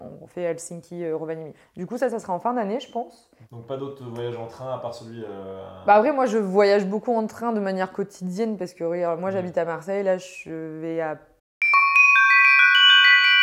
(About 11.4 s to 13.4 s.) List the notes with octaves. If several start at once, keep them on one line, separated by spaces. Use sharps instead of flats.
D7
C#6
D#7
G6
B6
D7
F#6
F#7
G6
B6
D7